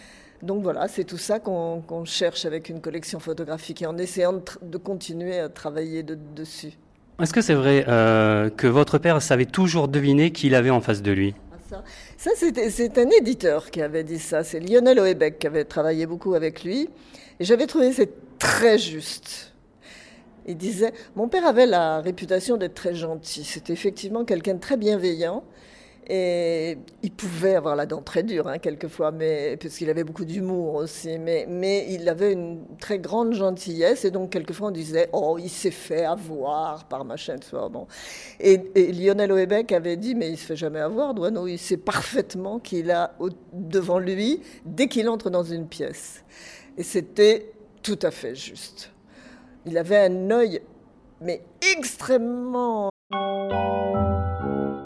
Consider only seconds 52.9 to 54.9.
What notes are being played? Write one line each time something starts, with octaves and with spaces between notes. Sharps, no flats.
G3 G5 C#6 F#6
F#2 A3 B4 F5 G5 A#5 D#7
F2 G#2 G#3 G5 E6
C#2 G#5 C#6 F6